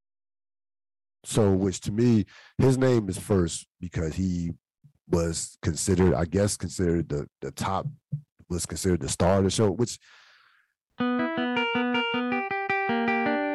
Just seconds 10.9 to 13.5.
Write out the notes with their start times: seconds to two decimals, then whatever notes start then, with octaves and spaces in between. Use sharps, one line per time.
11.00 B3
11.19 E4
11.37 B3
11.56 A#4
11.75 B3
11.94 A#4
12.14 B3
12.32 G4
12.51 G4
12.70 G4
12.89 A#3
13.08 G4
13.26 D4